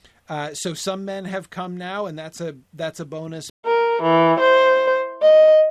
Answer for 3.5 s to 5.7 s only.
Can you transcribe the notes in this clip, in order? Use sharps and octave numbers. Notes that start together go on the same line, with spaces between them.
A#4
E3
C5
D#5